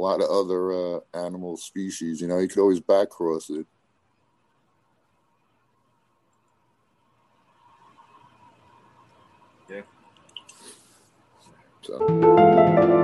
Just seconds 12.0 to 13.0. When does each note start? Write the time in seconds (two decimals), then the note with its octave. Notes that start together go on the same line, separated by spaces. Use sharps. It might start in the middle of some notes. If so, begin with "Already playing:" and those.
Already playing: A4
12.08 E3
12.22 F4 A4
12.37 G#3 F5
12.53 C4 E5
12.67 E3
12.77 D5
12.82 F4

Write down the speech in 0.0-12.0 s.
lot of other uh, animal species. You know, you could always back cross it. Yeah. So